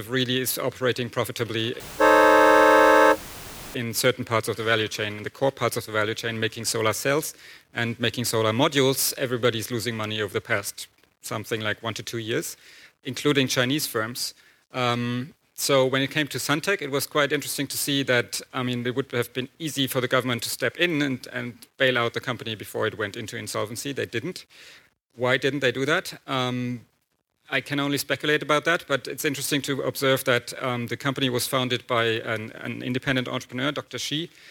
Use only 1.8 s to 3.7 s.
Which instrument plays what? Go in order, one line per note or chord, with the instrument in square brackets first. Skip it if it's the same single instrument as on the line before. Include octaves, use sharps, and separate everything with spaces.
[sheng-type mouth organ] D#4 A4 C5 C#5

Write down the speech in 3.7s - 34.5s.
in certain parts of the value chain. In the core parts of the value chain, making solar cells and making solar modules, everybody's losing money over the past something like one to two years, including Chinese firms. Um, so when it came to Suntech, it was quite interesting to see that, I mean, it would have been easy for the government to step in and, and bail out the company before it went into insolvency. They didn't. Why didn't they do that? Um, I can only speculate about that, but it's interesting to observe that um, the company was founded by an, an, independent entrepreneur, Dr. Shi,